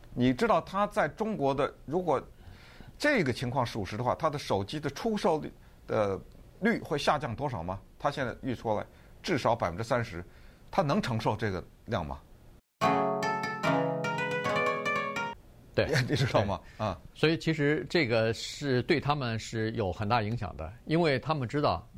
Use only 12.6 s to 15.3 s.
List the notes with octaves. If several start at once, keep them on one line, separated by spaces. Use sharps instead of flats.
C#3 F#3 A3 G#4
A4
A4
C#3 E3 G#3 A#4
A#4
B4
B4
B2 G#3 C#5
D5
C#5
D5
C#5
A#4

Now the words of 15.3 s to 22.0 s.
对， 你知道吗？啊，所以其实这个是对他们是有很大影响的，因为他们知道。